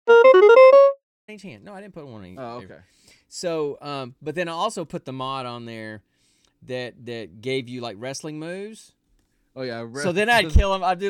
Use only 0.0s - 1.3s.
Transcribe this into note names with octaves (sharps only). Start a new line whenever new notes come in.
A#4
C5
F#4
G#4
A#4
C5
C#5